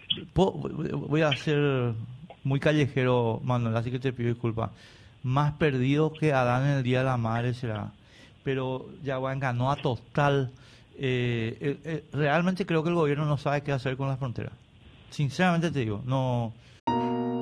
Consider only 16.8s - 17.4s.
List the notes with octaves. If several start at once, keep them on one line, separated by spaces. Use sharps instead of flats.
B2 A#3 A#5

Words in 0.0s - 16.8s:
voy a ser muy callejero, Manuel, así que te pido disculpas. Más perdido que Adán en el Día de la Madre será. Pero Yaguán ganó a total. Eh, realmente creo que el gobierno no sabe qué hacer con las fronteras. Sinceramente te digo, no,